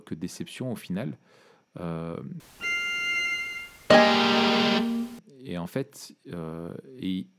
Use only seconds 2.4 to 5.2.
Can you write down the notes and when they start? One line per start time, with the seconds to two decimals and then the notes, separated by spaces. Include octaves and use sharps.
2.62 F6 C7
3.90 G3 G#3 A#3 G4 A#4 D#5 G#5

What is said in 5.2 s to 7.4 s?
et en fait, euh, il